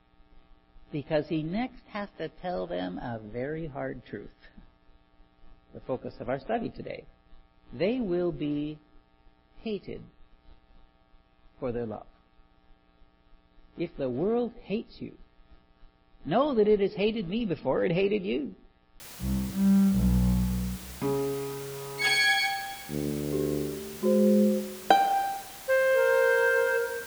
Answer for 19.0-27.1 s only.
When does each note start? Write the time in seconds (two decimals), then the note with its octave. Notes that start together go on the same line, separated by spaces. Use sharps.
19.21 C2
19.52 G3
19.96 B1
21.02 C#3
21.99 G5 G#6 C#7
22.89 D2
23.33 G4
24.03 G#3 F#4 C5
24.90 G5
25.68 C5
25.94 A#4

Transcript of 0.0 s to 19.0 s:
Because he next has to tell them a very hard truth. The focus of our study today. They will be hated for their love. If the world hates you, know that it has hated me before it hated you.